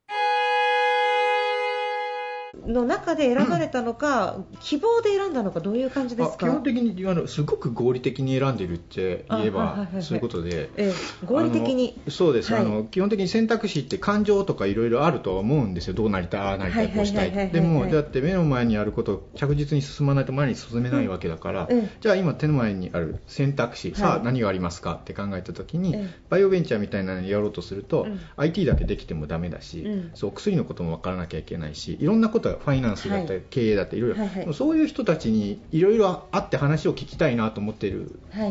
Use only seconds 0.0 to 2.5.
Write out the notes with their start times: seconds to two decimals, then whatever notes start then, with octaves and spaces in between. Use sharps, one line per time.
0.11 G#4 B4